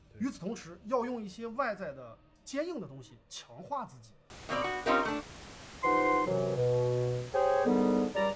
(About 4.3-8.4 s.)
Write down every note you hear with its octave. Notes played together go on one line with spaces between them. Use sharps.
B2 A#3 C4 D5
F#4
C4 C#4 D#4 F4 G4 A#4
A3 D4
C3 E3 F3 D#4 F#5 C6
F#2 C3 E3 F#3
B2
G4 G#4 C5 C#5
G#2 D3 D#3 G3 B3
C#2 G3 D5 A#5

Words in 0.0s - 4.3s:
与此同时，要用一些外在的坚硬的东西强化自己，